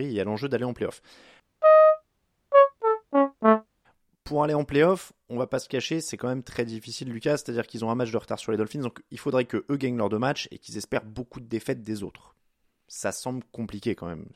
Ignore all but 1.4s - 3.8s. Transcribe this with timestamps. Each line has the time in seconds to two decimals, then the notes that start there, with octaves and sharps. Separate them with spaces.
1.63 D#5
2.54 C#5
2.83 A4
3.14 C#4
3.44 A3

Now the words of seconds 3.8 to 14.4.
Pour aller en playoff, on va pas se cacher, c'est quand même très difficile, Lucas, c'est-à-dire qu'ils ont un match de retard sur les Dolphins, donc il faudrait que eux gagnent leurs deux matchs et qu'ils espèrent beaucoup de défaites des autres ça semble compliqué quand même.